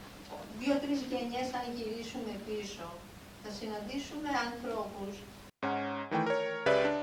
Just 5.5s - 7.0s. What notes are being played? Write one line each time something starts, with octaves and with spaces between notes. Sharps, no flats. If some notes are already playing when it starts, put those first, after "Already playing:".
G#2 C#4 D#4 F#5
D#3 E3 A3 G5
A#4 C#5
C#2 C#3 G4 B4 D5 E5
D4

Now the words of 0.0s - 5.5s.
δύο-τρεις γενιές αν γυρίσουμε πίσω, θα συναντήσουμε ανθρώπους